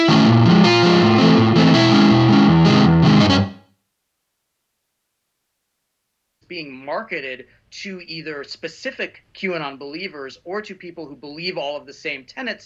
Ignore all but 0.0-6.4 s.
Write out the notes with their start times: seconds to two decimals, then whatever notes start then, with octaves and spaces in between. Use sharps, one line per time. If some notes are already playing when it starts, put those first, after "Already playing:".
Already playing: E4
0.08 D#3 F#3 A3 C#4
0.28 A#2
0.45 F3 G#3
0.64 A#2 F4
0.83 F3 G#3
1.01 A2
1.18 E3 A3 C4
1.38 A2
1.56 E3 A3 C4
1.73 B2 E4
1.92 G#3 C#4
2.11 B2
2.29 G#3 C#4
2.47 E2
2.65 C3 D#3 G#3
2.84 E2
3.03 C3 D#3 G#3
3.20 G2 D#4
3.30 C#4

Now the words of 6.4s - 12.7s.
being marketed to either specific QAnon believers or to people who believe all of the same tenets